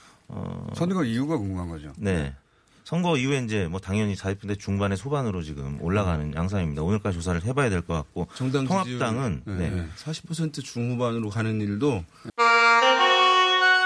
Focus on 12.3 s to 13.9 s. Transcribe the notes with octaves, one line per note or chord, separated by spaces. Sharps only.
A#3
C4
F#4
F#5